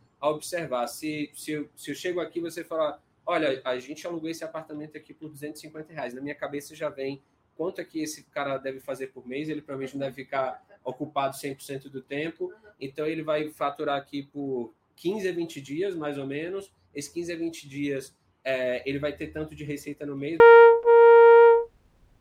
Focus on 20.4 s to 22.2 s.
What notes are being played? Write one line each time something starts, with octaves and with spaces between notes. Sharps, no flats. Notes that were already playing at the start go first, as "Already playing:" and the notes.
Already playing: A#4
A#4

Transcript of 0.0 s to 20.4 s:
a observar. Se, se, eu, se eu chego aqui, você fala, olha, a gente alugou esse apartamento aqui por 250 reais. Na minha cabeça já vem quanto é que esse cara deve fazer por mês, ele provavelmente não deve ficar ocupado 100% do tempo, então ele vai faturar aqui por 15 a 20 dias, mais ou menos, esses 15 a 20 dias é, ele vai ter tanto de receita no mês,